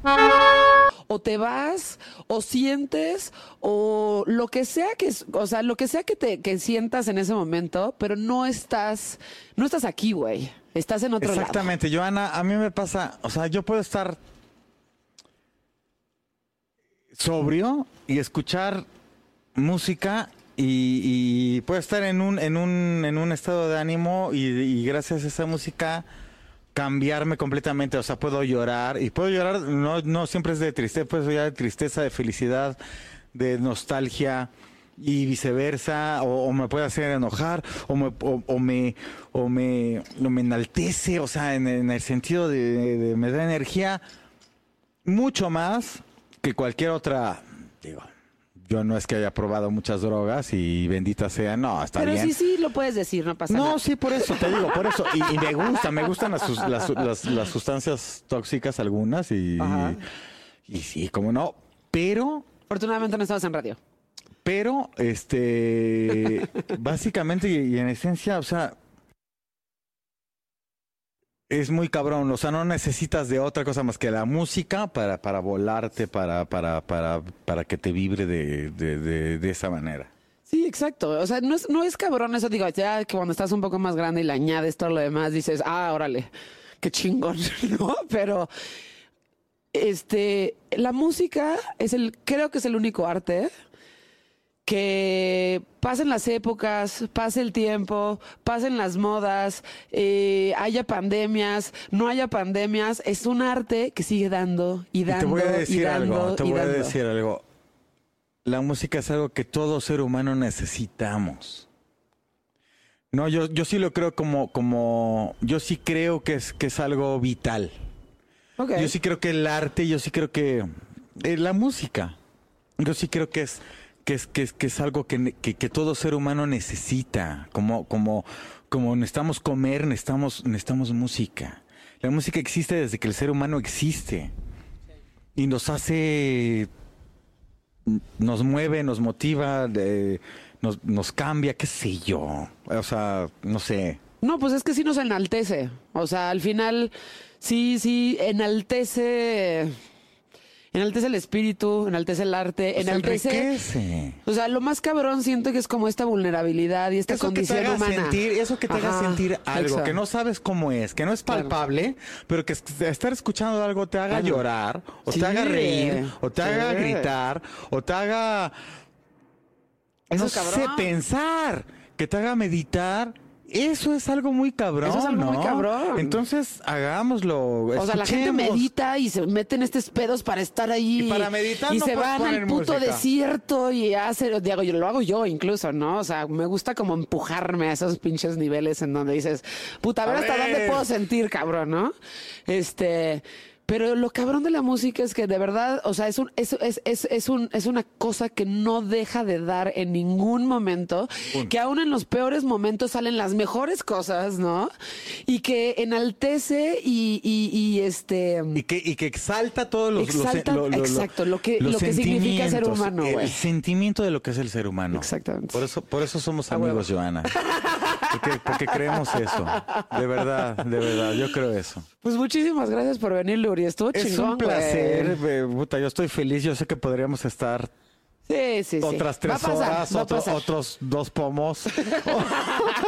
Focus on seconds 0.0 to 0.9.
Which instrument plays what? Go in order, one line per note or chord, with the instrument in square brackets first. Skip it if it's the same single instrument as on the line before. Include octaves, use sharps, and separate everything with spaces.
[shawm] C#4
A4
C#5
C#5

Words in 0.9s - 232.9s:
o te vas o sientes o lo que sea que, o sea, lo que sea que te que sientas en ese momento, pero no estás no estás aquí, güey. Estás en otro lado. Exactamente, Joana, a mí me pasa, o sea, yo puedo estar sobrio y escuchar música y, y puedo estar en un, en un, en un estado de ánimo y, y gracias a esa música cambiarme completamente, o sea, puedo llorar y puedo llorar, no, no siempre es de tristeza, puedo llorar de tristeza, de felicidad, de nostalgia y viceversa, o, o me puede hacer enojar, o me, o, o me, o me, me enaltece, o sea, en, en el sentido de, de- me da energía mucho más que cualquier otra, digo, yo no es que haya probado muchas drogas y bendita sea, no, está Pero bien. sí, sí, lo puedes decir, no pasa nada. No, sí, por eso, te digo, por eso. Y, y me gusta, me gustan las, las, las- las sustancias tóxicas algunas y, y sí, como no. Pero, Afortunadamente no estabas en radio. pero, este, básicamente y en esencia, o sea, es muy cabrón. O sea, no necesitas de otra cosa más que la música para, para volarte, para, para, para, para que te vibre de, de, de, esa manera. Sí, exacto. O sea, no es, no es cabrón eso. Digo, ya que cuando estás un poco más grande y le añades todo lo demás, dices, ah, órale, qué chingón, ¿no? Pero, este, la música es el, creo que es el único arte que pasen las épocas, pase el tiempo, pasen las modas, eh, haya pandemias, no haya pandemias, es un arte que sigue dando y Y dando te voy a y decir dando algo, te y voy a decir algo. la música es algo que todo ser humano necesitamos. No, yo, yo sí lo creo como, como, yo sí creo que es, que es algo vital. Ok. Yo sí creo que el arte, yo sí creo que eh, la música, yo sí creo que es que es, que es, que es algo que, que, todo ser humano necesita, como, como, como necesitamos comer, necesitamos, necesitamos música. La música existe desde que el ser humano existe y nos hace, nos mueve, nos motiva, nos, nos cambia, qué sé yo. O sea, no sé. No, pues es que sí nos enaltece. O sea, al final, sí, sí, enaltece. Enaltece el espíritu, enaltece el arte, Nos enaltece. enriquece. O sea, lo más cabrón siento que es como esta vulnerabilidad y esta Eso que te condición haga humana. sentir, eso que te haga sentir algo exacto. que no sabes cómo es, que no es Claro. palpable, pero que es- estar escuchando algo te haga llorar, o Sí. te haga reír, o te Sí. haga gritar, o te haga Eso no cabrón. sé pensar, que te haga meditar. Eso es algo muy cabrón. Eso es algo muy. Cabrón. Entonces, hagámoslo. O sea, la gente medita y se meten estos pedos para estar ahí. Y para meditar Y no se van al puto música. desierto y hace, digo, yo lo hago yo incluso, ¿no? O sea, me gusta como empujarme a esos pinches niveles en donde dices, puta, a ver A hasta ver. dónde puedo sentir, cabrón, ¿no? Este. Pero lo cabrón de la música es que de verdad, o sea, es un, es, es, es, es un, es una cosa que no deja de dar en ningún momento, que aún en los peores momentos salen las mejores cosas, ¿no? Y que enaltece y, y, y este. Y que, y que exalta todos los, los- Exalta, lo- lo- lo- exacto, lo que- los lo que significa ser humano. El sentimiento de lo que es el ser humano. Exactamente. Por eso, por eso somos A huevo. amigos, Joana. Porque, porque creemos eso. De verdad, de verdad, yo creo eso. Pues muchísimas gracias por venir, Luri. Estuvo Es chingón, un placer, güey. eh, puta, yo estoy feliz. Yo sé que podríamos estar Sí, sí, sí. otras tres pasar, horas, otro- otros dos pomos.